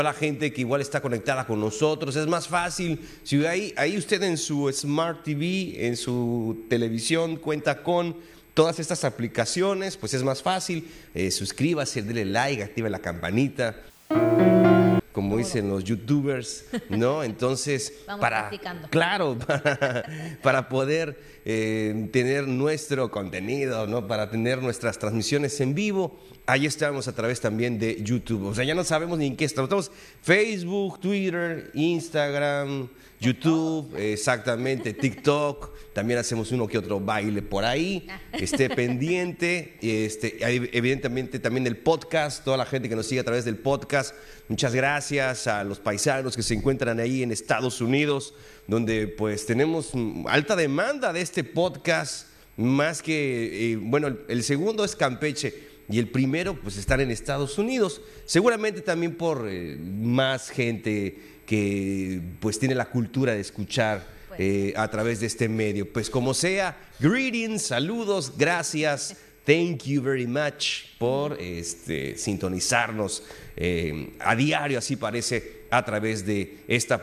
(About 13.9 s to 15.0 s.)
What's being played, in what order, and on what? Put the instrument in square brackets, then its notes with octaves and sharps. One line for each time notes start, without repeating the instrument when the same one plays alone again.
[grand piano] D#4
A#2 E4
F#3 E4
A#2 F4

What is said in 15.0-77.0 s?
como dicen los youtubers, ¿no? Entonces, para, claro, para, poder eh, tener nuestro contenido, ¿no? Para tener nuestras transmisiones en vivo, ahí estamos a través también de YouTube. O sea, ya no sabemos ni en qué estamos. Estamos Facebook, Twitter, Instagram, YouTube, exactamente, TikTok, también hacemos uno que otro baile por ahí, ah. esté pendiente, este, evidentemente también el podcast, toda la gente que nos sigue a través del podcast, muchas gracias a los paisanos que se encuentran ahí en Estados Unidos, donde pues tenemos alta demanda de este podcast, más que, eh, bueno, el segundo es Campeche, y el primero pues estar en Estados Unidos, seguramente también por eh, más gente que pues tiene la cultura de escuchar pues. eh, a través de este medio. Pues como sea, greetings, saludos, gracias. Thank you very much por este, sintonizarnos eh, a diario, así parece, a través de esta